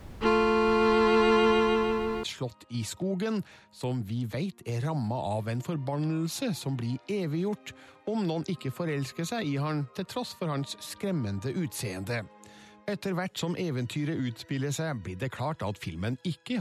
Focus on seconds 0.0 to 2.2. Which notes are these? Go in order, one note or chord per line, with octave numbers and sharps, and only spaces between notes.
A3 F4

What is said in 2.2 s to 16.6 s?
slott i skogen, som vi vet er ramma av en forbannelse som blir eviggjort om noen ikke forelsker seg i han til tross for hans skremmende utseende. Etter hvert som eventyret utspiller seg, blir det klart at filmen ikke